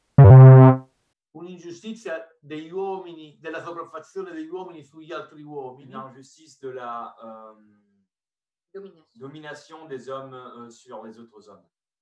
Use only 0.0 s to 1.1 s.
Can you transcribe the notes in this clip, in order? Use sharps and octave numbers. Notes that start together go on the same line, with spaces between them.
C#3
G2
C3